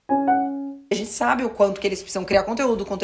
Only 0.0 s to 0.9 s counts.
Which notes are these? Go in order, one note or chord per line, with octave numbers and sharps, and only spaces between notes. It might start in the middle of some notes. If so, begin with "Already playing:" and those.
C#4 G#5
F#5